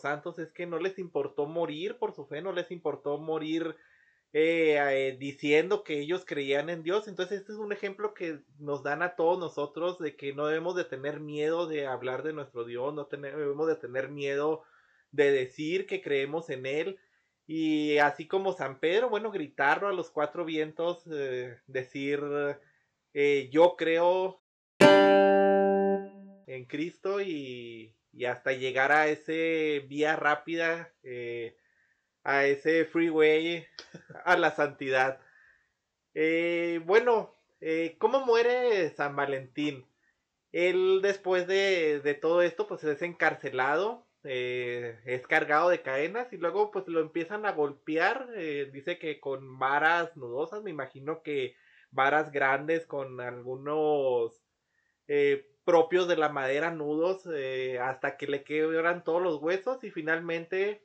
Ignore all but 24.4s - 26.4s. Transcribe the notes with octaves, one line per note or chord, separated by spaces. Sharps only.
G3 D4